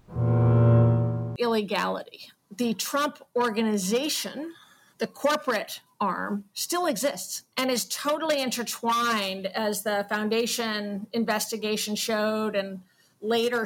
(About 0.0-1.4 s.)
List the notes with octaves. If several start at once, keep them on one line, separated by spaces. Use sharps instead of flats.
E2 A#2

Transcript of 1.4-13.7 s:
illegality. The Trump organization, the corporate arm still exists and is totally intertwined as the foundation investigation showed and later